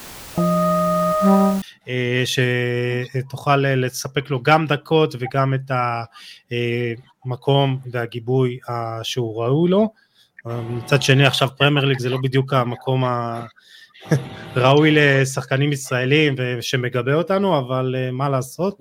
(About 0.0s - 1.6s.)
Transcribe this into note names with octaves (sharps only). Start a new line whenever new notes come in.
F3 D#5
G3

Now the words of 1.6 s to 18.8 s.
אה, שתוכל לספק לו גם דקות וגם את המקום והגיבוי שהוא ראוי לו. מצד שני עכשיו פרמייר ליג זה לא בדיוק המקום ראוי לשחקנים ישראלים שמגבה אותנו, אבל מה לעשות.